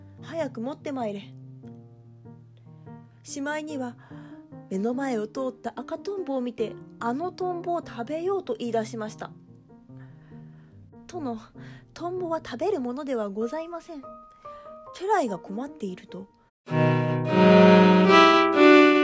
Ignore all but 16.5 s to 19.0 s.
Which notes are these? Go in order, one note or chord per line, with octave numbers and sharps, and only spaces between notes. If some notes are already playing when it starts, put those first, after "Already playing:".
B2 D#3
G#2 F#3 D#4
E4 G4
D4 F#4